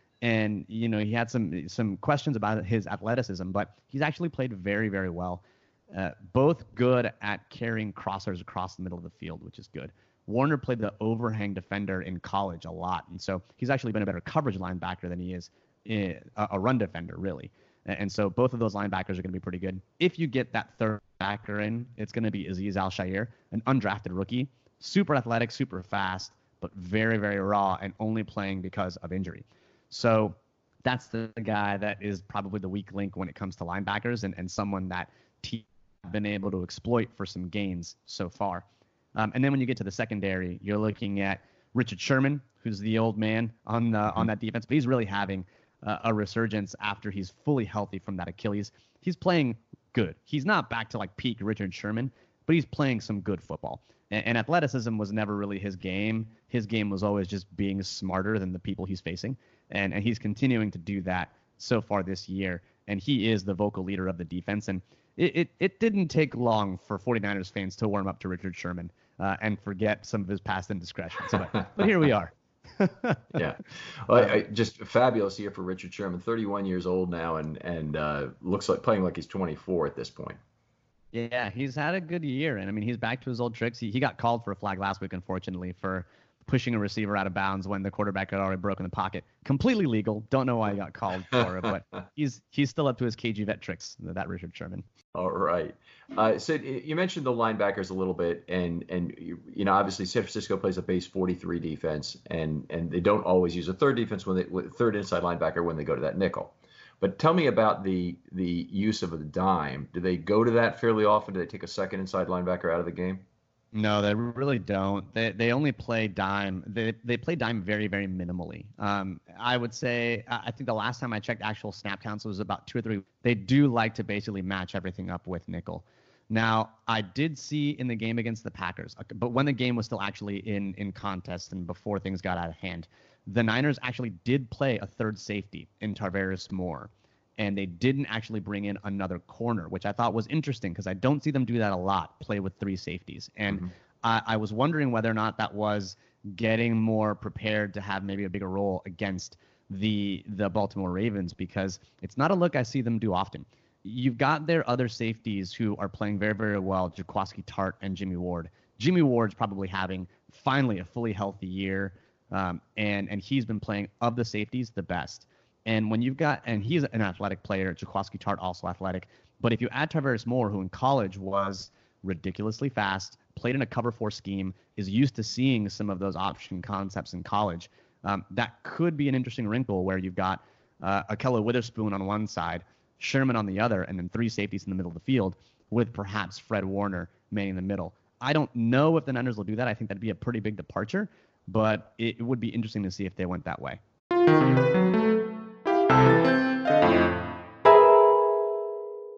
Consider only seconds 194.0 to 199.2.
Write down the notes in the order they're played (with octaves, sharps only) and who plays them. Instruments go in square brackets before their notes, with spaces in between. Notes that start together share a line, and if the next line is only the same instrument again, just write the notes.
[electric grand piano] F4
D#3
C3
B4
F#3
A3
E4 G4 F5
C2 C3 A4 C5 A5 E6
E3 A6
C4 G6
D3 D#5 F5
F2 A2
[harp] G#4 A#4 B4 E5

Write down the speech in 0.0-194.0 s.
And, you know, he had some some questions about his athleticism, but he's actually played very, very well. Uh, both good at carrying crossers across the middle of the field, which is good. Warner played the overhang defender in college a lot, and so he's actually been a better coverage linebacker than he is eh, a, a run defender, really. And so both of those linebackers are going to be pretty good. If you get that third backer in, it's going to be Azeez Al-Shaair, an undrafted rookie, super athletic, super fast, but very, very raw and only playing because of injury. So that's the guy that is probably the weak link when it comes to linebackers and, and someone that team been able to exploit for some gains so far. Um, and then when you get to the secondary, you're looking at Richard Sherman, who's the old man on the, on that defense, but he's really having uh, a resurgence after he's fully healthy from that Achilles. He's playing good. He's not back to like peak Richard Sherman, but he's playing some good football. And, and athleticism was never really his game. His game was always just being smarter than the people he's facing, and and he's continuing to do that so far this year. And he is the vocal leader of the defense. And it, it, it didn't take long for 49ers fans to warm up to Richard Sherman uh, and forget some of his past indiscretions. But, but here we are. yeah, well, I, I, just fabulous year for Richard Sherman. 31 years old now, and and uh, looks like playing like he's 24 at this point. Yeah, he's had a good year, and I mean he's back to his old tricks. He he got called for a flag last week, unfortunately, for pushing a receiver out of bounds when the quarterback had already broken the pocket. Completely legal. Don't know why he got called for it, but he's he's still up to his KG vet tricks. That Richard Sherman. All right. Uh, so you mentioned the linebackers a little bit, and and you, you, know obviously San Francisco plays a base 43 defense, and and they don't always use a third defense when they third inside linebacker when they go to that nickel. But tell me about the the use of the dime. Do they go to that fairly often? Do they take a second inside linebacker out of the game? No, they really don't. They they only play dime. They they play dime very very minimally. Um, I would say I think the last time I checked actual snap counts was about two or three. They do like to basically match everything up with nickel. Now I did see in the game against the Packers, uh, but when the game was still actually in in contest and before things got out of hand, the Niners actually did play a third safety in Tarvarius Moore and they didn't actually bring in another corner, which I thought was interesting because I don't see them do that a lot, play with three safeties. And mm-hmm. I, I, was wondering whether or not that was getting more prepared to have maybe a bigger role against the the Baltimore Ravens because it's not a look I see them do often. You've got their other safeties who are playing very, very well, Jaquiski Tartt and Jimmy Ward. Jimmy Ward's probably having finally a fully healthy year. Um, and and he's been playing of the safeties the best. And when you've got, and he's an athletic player, Jaquiski Tartt also athletic. But if you add Tarvarius Moore, who in college was ridiculously fast, played in a cover four scheme, is used to seeing some of those option concepts in college, um, that could be an interesting wrinkle where you've got uh, Ahkello Witherspoon on one side, Sherman on the other, and then three safeties in the middle of the field with perhaps Fred Warner manning the middle. I don't know if the Niners will do that. I think that'd be a pretty big departure, but it would be interesting to see if they went that way.